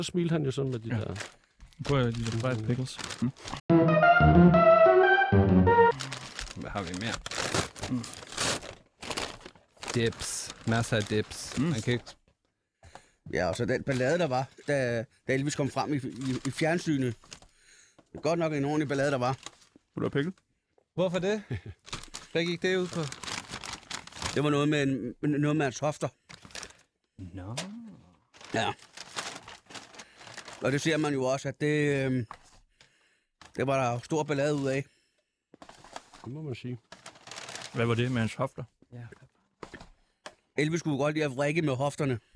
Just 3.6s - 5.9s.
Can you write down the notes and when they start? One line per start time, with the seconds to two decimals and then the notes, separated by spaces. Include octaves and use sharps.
3.70 E3
3.88 D#5
4.03 F5
4.20 D#2
4.35 F3
4.54 E5
4.86 F#4
5.03 G5
5.32 G2
5.49 F#2
5.67 A#4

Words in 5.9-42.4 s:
Hvad har vi mere? Mm. Dips. Masser af dips. Mm. Man kan ikke... Ja, og så den ballade, der var, da, da Elvis kom frem i, i, i fjernsynet. Det er godt nok en ordentlig ballade, der var. Vil du have pickle? Hvorfor det? Hvad gik det ud på? Det var noget med, en, noget med hans hofter. Nå. Ja. Og det ser man jo også, at det, øh, det var der stor ballade ud af. Det må man sige. Hvad var det med hans hofter? Ja. Elvis skulle godt lide at vrikke med hofterne.